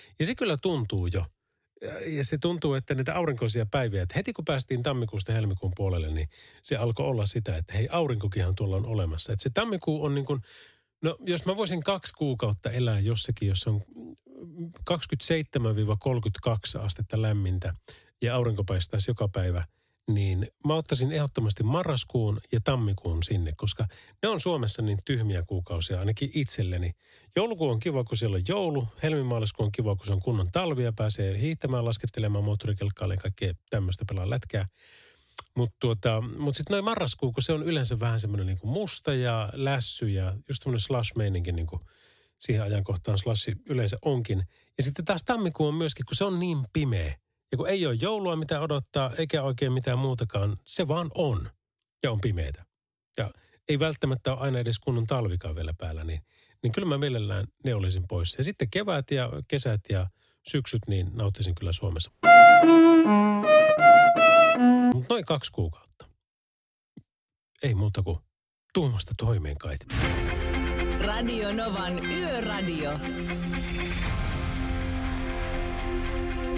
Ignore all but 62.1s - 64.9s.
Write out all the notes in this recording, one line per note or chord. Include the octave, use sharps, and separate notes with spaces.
F5
E4
G#3
D#5
F5
E5
B3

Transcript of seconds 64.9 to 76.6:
Mutta noin kaksi kuukautta. Ei muuta kuin tuumasta toimeen kai. Radio Novan Yöradio.